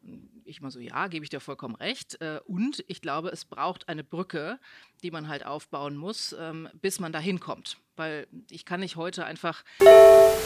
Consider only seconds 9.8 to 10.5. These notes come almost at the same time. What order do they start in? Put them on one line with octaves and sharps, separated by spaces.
G4 E5 A4